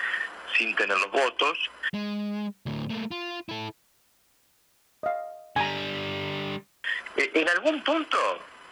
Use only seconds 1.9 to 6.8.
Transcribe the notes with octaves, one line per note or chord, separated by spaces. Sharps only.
G#3
D2 A2
A3 A#3
F4
E4 A4
D#5 F5
D3 G3 G#5 A#5